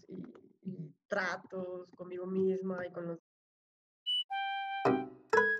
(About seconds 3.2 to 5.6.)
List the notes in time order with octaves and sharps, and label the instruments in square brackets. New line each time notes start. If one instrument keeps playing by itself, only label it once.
[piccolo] F#7
G5
[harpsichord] B1 C3
[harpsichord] A4 B4 [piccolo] G#6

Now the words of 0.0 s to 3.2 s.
y, tratos conmigo misma y con los